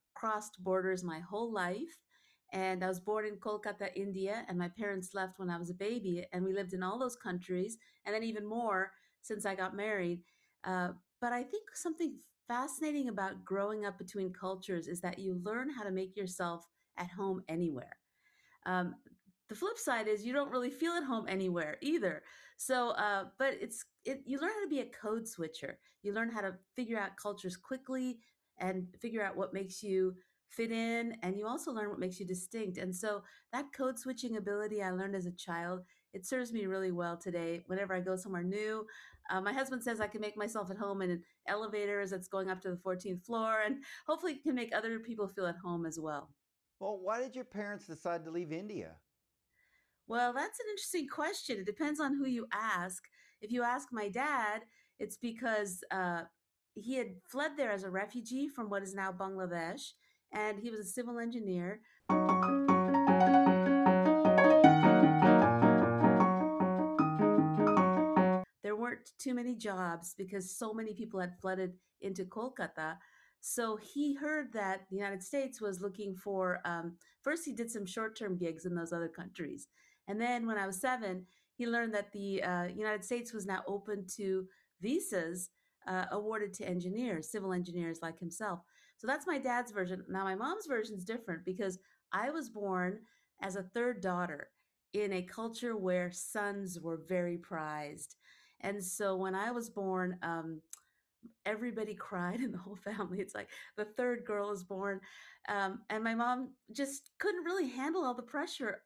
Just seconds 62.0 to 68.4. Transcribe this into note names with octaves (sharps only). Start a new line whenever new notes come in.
F#3 D#4 C#6
F#3 C#6
D#6
C#4
F#3 C#6
C#4
A#5
F#3 G#5
F#5
C#4
F#5
F#3
C#4
F#3
D#4
F#3 D#5
C#5
D#4
D#5
D#3 F#5
F#3 A#3 D#4
D#3
F#3 A#3 D#4
A#2 G#5
F#3 A#3 D#4
A#2
F#3 A#3 D#4
F#3 C#6
D#4
F#3
D#4
D#3 D#6
G#3 D#4
D#3
G#3 D#4
D#6
F#3 C#6
D#4
F#3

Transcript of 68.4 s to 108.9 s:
There weren't too many jobs because so many people had flooded into Kolkata. So he heard that the United States was looking for. Um, first, he did some short-term gigs in those other countries, and then when I was seven, he learned that the uh, United States was now open to visas uh, awarded to engineers, civil engineers like himself. So that's my dad's version. Now, my mom's version is different because I was born as a third daughter in a culture where sons were very prized. And so when I was born, um, everybody cried in the whole family. It's like the third girl is born. Um, and my mom just couldn't really handle all the pressure.